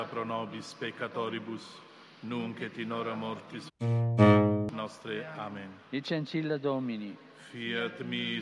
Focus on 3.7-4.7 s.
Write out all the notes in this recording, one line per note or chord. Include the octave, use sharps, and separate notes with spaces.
A#2
G#2